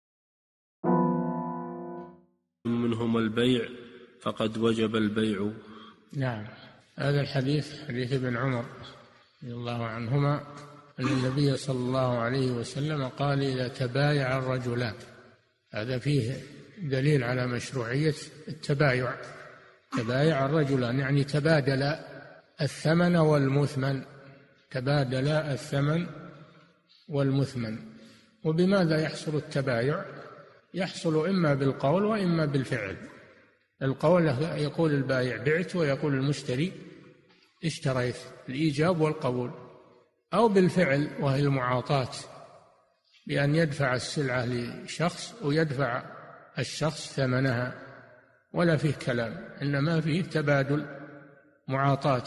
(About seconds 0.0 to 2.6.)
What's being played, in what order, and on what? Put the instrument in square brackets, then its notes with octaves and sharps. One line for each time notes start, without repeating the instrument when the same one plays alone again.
[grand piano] F#2 E3 F3 B3